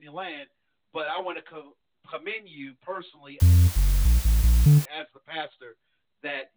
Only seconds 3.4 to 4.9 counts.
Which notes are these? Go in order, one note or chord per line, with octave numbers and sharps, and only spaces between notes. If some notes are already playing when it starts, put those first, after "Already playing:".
F2
F#1
A#1
A1
A#1
D3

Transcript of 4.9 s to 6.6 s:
as the pastor that